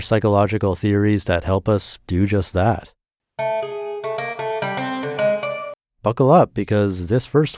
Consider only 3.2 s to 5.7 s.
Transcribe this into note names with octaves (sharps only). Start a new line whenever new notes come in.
A3
G#4
A3
A#3
A3
G3
C4
D3
G#3
D5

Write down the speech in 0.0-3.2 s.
psychological theories that help us do just that.